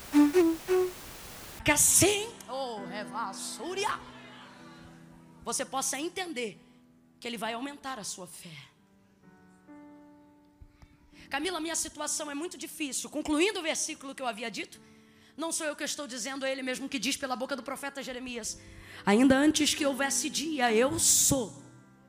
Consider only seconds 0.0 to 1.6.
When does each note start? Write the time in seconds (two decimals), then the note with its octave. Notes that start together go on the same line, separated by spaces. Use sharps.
0.13 D4
0.34 F#4
0.41 E4
0.69 F#4